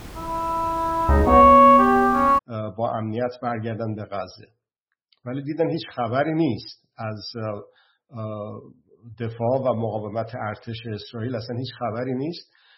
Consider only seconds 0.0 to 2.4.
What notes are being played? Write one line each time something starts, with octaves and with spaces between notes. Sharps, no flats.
E4
C#2 D#4
B3 C#5
G4
C#4